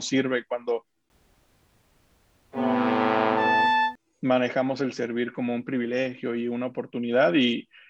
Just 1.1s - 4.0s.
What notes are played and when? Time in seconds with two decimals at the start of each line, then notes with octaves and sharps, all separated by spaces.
2.55 A2 C3 B3
3.37 A5